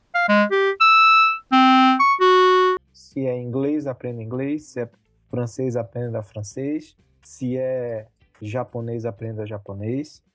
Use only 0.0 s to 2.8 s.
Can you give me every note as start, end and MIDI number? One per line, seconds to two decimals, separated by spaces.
0.15 0.24 77
0.29 0.44 56
0.51 0.71 67
0.81 1.34 88
1.52 1.95 60
2.00 2.14 85
2.21 2.74 66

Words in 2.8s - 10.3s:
Se é inglês, aprenda inglês. Se é francês, aprenda francês. Se é japonês, aprenda japonês.